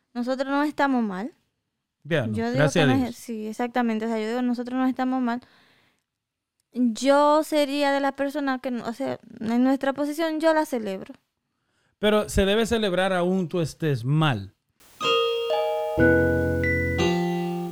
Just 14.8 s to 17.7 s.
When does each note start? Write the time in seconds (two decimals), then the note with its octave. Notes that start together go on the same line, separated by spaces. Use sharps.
15.01 A#4 C5 D#6
15.50 D#5 G#5
15.98 F1 C#3 B3 E4 B4 F#6
16.64 B6
16.99 F3 G4